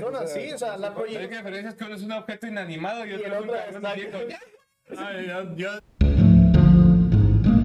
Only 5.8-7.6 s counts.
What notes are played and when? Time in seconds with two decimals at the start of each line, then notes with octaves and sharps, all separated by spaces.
6.01 C#2
6.17 G#2 F3 G3 A3
6.54 A1 D#2 D3 F3
7.12 A1 G#2
7.44 A#1 G#3 A#3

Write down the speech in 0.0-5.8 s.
persona. o sea, sí, o sea, la proyección. Diferencia es que uno es un objeto inanimado y yo, yo